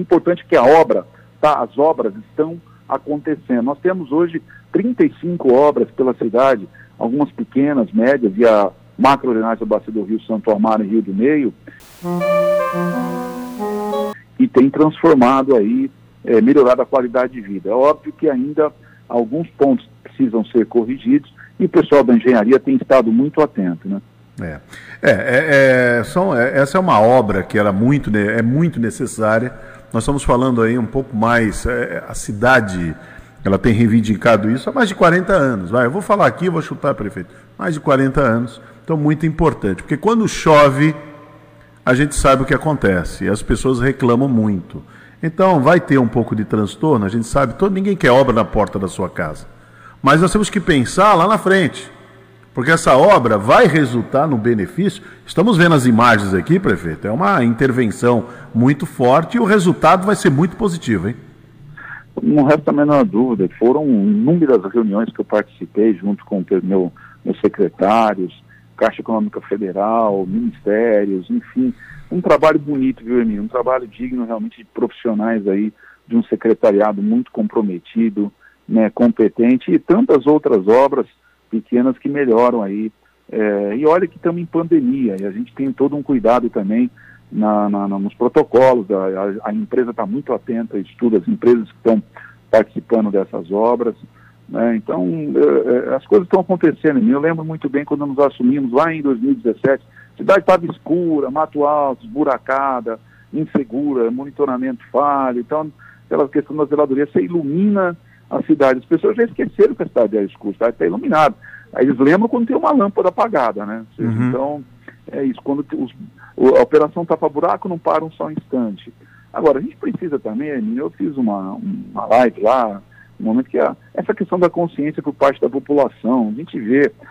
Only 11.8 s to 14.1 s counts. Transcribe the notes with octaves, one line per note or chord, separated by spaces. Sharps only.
F3
D5
C5
F3
B3
G#3
C#5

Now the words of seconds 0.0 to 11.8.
O importante é que a obra, tá, as obras estão acontecendo. Nós temos hoje 35 obras pela cidade, algumas pequenas, médias, e a macro da Bacia do Rio Santo Amaro e Rio do Meio,